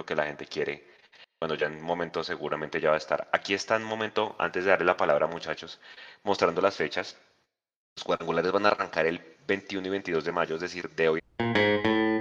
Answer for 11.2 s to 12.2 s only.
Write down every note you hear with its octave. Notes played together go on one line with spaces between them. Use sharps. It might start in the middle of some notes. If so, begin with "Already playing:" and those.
A#2
G#2
A2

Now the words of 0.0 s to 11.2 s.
lo que la gente quiere. Bueno, ya en un momento seguramente ya va a estar. Aquí está en un momento, antes de darle la palabra, muchachos, mostrando las fechas. Los cuadrangulares van a arrancar el 21 y 22 de mayo, es decir, de hoy